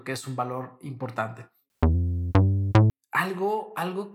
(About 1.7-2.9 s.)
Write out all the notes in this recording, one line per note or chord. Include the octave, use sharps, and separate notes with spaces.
E2
F2
G2
A2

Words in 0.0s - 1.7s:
que es un valor importante.